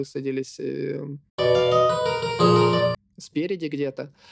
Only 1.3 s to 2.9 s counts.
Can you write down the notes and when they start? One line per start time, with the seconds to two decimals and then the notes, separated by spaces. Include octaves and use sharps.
1.39 B2 D5
1.55 F5
1.72 D#5
1.90 B4
2.06 A#4
2.22 A#4
2.39 A#2 F3 G#4
2.56 A#4
2.73 D5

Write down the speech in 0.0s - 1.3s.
высадились э,